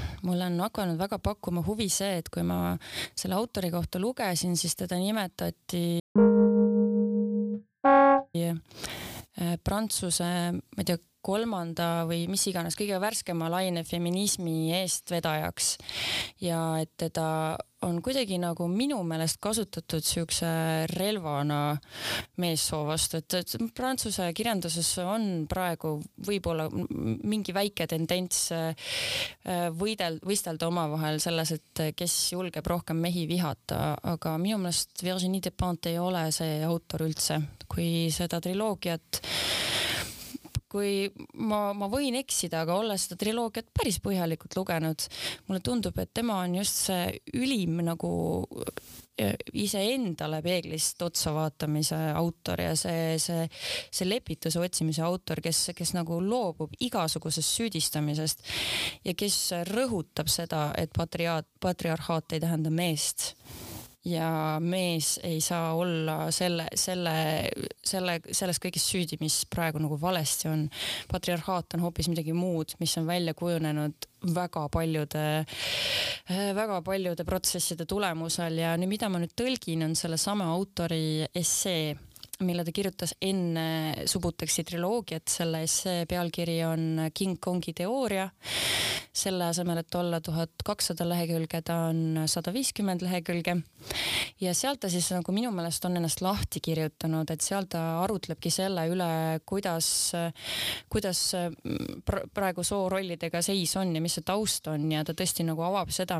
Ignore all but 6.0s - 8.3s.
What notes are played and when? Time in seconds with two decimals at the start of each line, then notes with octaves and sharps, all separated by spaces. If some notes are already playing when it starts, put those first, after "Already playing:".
6.16 G#3 A#4
7.85 C#4 G5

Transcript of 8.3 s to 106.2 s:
äh, Prantsuse, ma ei tea, kolmanda või mis iganes kõige värskema laine feminismi eestvedajaks ja et teda on kuidagi nagu minu meelest kasutatud siukse relvana meessoo vastu, et, et prantsuse kirjanduses on praegu võib-olla mingi väike tendents äh, võidel-, võistelda omavahel selles, et kes julgeb rohkem mehi vihata, aga minu meelest Virginie Despentes ei ole see autor üldse. kui seda triloogiat kui ma, ma võin eksida, aga olles seda triloogiat päris põhjalikult lugenud, mulle tundub, et tema on just see ülim nagu e, iseendale peeglist otsa vaatamise autor ja see, see, see lepituse otsimise autor, kes, kes nagu loobub igasugusest süüdistamisest ja kes rõhutab seda, et patriaat, patriarhaat ei tähenda meest ja mees ei saa olla selle, selle, selle, selles kõiges süüdi, mis praegu nagu valesti on. patriarhaat on hoopis midagi muud, mis on välja kujunenud väga paljude, väga paljude protsesside tulemusel. Ja nüüd, mida ma nüüd tõlgin, on sellesama autori essee mille ta kirjutas enne Subuteksi triloogiat, selle essee pealkiri on King Kongi teooria selle asemel, et olla tuhat kakssada lehekülge, ta on sada viiskümmend lehekülge. ja sealt ta siis nagu minu meelest on ennast lahti kirjutanud, et seal ta arutlebki selle üle, kuidas, kuidas praegu soorollidega seis on ja mis see taust on ja ta tõesti nagu avab seda,